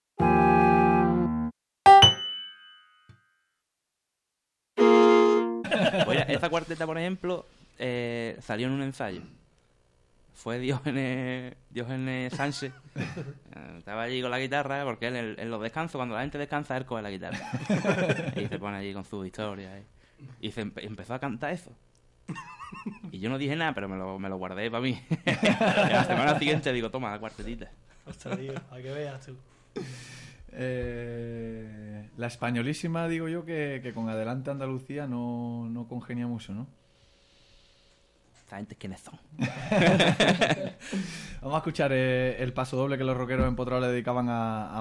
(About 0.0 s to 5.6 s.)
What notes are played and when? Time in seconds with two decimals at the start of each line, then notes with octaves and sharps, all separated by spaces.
0.20 D#2 F3 G4 G#5
1.86 G4
2.02 F#7
4.78 A#3 F4 G#4